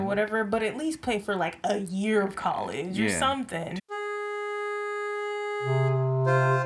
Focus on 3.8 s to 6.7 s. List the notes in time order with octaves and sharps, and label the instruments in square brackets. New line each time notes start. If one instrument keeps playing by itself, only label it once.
[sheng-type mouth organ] G#4
[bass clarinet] C3
[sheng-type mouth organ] F4 C5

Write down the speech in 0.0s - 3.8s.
or whatever, but at least pay for like a year of college or something.